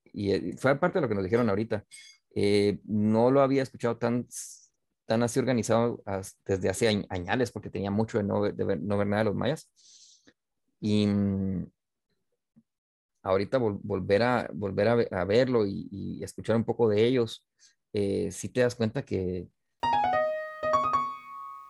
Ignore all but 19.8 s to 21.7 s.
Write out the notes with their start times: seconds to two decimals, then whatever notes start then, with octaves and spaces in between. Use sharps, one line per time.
19.83 A#5
19.93 G#5
20.04 F#5
20.13 D#5
20.63 D#5
20.73 C#6
20.84 D#6
20.93 C#6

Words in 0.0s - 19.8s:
y, eh, fue parte de lo que nos dijeron ahorita. Eh, no lo había escuchado tan, tan así organizado as- desde hace añ- añales, porque tenía mucho de no, de ver, no ver nada de los mayas. Y mm, ahorita vol- volver, a, volver a, ve- a verlo y, y escuchar un poco de ellos, eh, sí te das cuenta que,